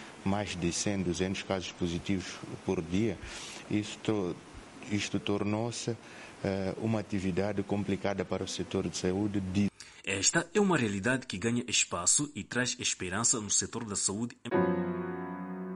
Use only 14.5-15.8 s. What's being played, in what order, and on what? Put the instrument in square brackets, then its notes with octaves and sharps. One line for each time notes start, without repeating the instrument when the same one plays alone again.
[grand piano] F#2 F3 B3 F#4 C#5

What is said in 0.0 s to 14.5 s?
mais de 100, 200 casos positivos por dia, isto, isto tornou-se uh, uma atividade complicada para o setor de saúde. De... Esta é uma realidade que ganha espaço e traz esperança no setor da saúde em